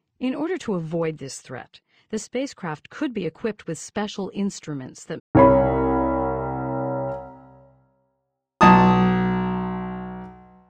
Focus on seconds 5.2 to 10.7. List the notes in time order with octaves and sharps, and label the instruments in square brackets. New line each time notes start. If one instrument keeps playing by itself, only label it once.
[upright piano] C2 C#5 B5
[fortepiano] B1 A5 D#6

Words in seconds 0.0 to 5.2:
In order to avoid this threat, the spacecraft could be equipped with special instruments that